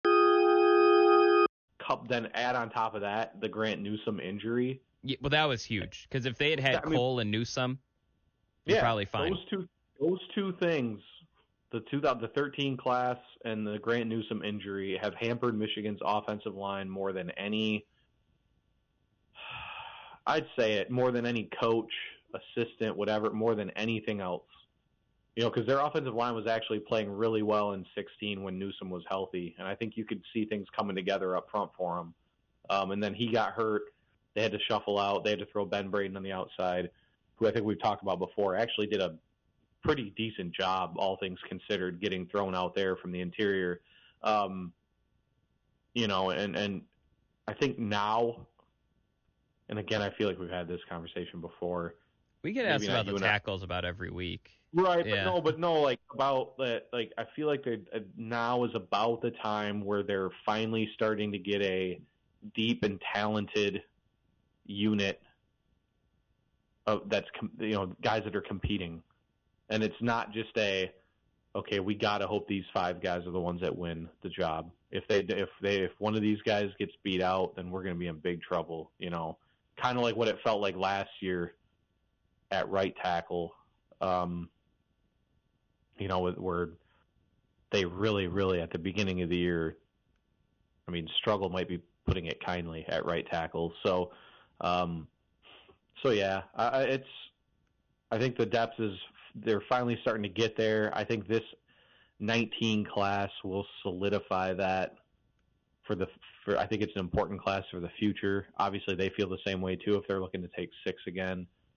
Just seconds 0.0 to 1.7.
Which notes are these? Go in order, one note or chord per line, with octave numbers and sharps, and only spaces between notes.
F4 G#4 G5 D#6